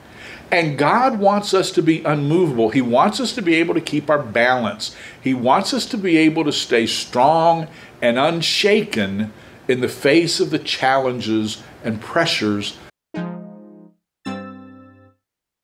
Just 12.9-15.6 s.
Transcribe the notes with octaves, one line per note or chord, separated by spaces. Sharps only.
F3 G#3 D#4
G2 C4 E6 A6